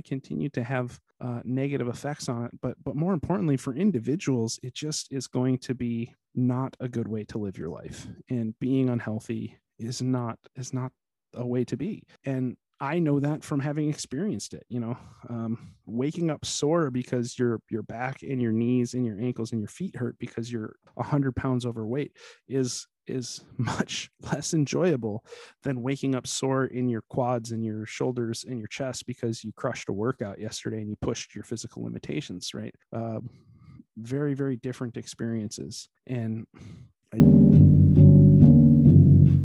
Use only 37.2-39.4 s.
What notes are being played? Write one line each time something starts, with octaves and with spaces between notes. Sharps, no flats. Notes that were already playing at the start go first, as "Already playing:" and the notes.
Already playing: E2 D3 G3 A#3 C#4
G1 F#2 D3
G1 G2 D3 F#3 C#4
E2 D3 A#3 C#4
G1 F#2 C#3 E3